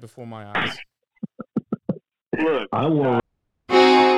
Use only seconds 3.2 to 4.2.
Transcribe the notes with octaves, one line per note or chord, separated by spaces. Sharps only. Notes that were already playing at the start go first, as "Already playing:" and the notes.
C4 D#4 F#4 G#4